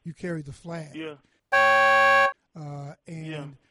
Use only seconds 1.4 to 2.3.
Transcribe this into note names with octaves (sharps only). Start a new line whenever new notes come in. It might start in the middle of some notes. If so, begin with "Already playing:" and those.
C#5 G5